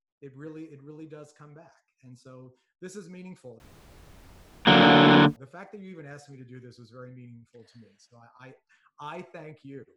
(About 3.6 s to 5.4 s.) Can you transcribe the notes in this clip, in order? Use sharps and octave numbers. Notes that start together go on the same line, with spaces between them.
D3 F#3 A#3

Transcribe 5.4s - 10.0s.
The fact that you even asked me to do this was very meaningful to me. So I, I, I thank you.